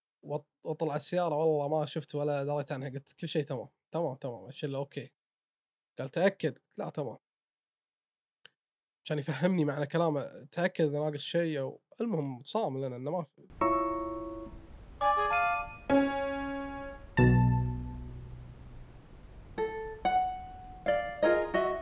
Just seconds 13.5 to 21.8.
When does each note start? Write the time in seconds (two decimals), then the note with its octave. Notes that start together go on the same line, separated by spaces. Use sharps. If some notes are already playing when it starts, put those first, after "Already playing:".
13.61 E4 F4 C#5 A#5 C#6 E6
15.01 D5 G#5 D6
15.17 G#4
15.30 F5 A5 D#7
15.90 C#4
17.17 B1 B2 A5
19.58 A4
20.05 F#5
20.86 D5 F5
21.22 F4 G#4 A#4 D#5
21.54 F#4 D#5 E5